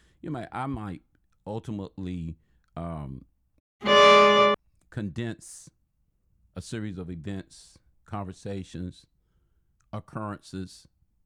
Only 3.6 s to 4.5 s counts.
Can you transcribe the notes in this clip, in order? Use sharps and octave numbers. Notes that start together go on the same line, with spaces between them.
G#3 D5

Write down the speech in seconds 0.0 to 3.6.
you might, I might ultimately um,